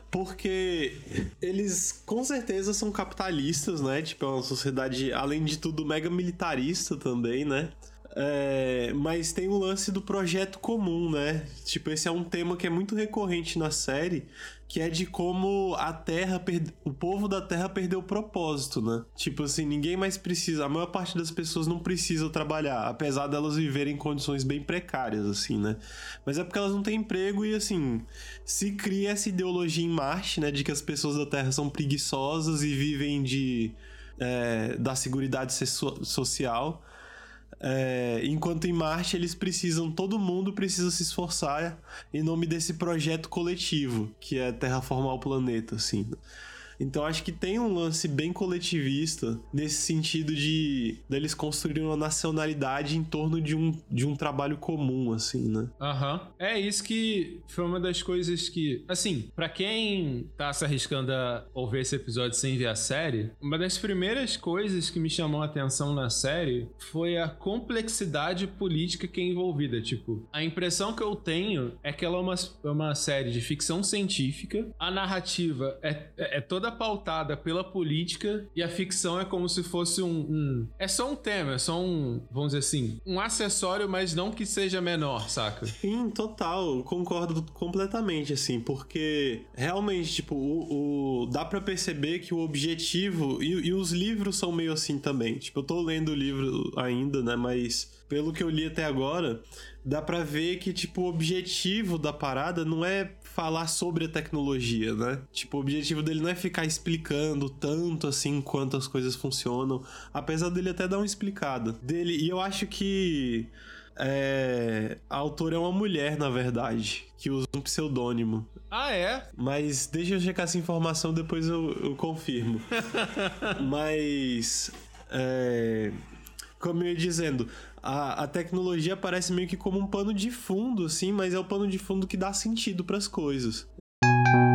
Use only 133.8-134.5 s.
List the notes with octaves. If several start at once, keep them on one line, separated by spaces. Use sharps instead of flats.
B2 G#5
G5
B2